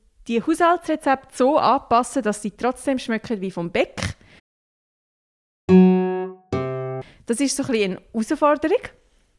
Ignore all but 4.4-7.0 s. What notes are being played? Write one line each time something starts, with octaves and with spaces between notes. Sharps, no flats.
F#3
C3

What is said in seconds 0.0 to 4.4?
die Haushaltsrezepte so anpassen, dass sie trotzdem schmecken wie vom Bäck,